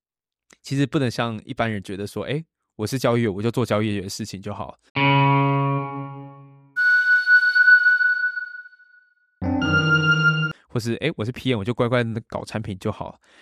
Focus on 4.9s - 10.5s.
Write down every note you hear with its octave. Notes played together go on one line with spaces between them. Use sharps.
C#3
F#6
F#2 C4 D4
D#3 E3 F6